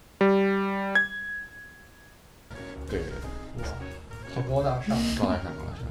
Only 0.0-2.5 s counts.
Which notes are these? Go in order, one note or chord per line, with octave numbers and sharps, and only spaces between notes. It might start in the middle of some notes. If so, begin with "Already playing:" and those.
G3
G#6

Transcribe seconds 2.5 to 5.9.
对对对，哇，好高大上，高大上，高大上。